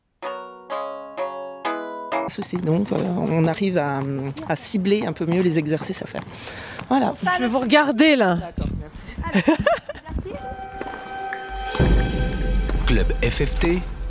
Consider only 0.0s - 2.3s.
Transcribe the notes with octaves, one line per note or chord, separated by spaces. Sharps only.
F#3 B3 F#4 A#4
C#3 G#3 C#4
C#3 F#3 C#4
G#3 B3 E4 B4
C#3 E3 A#3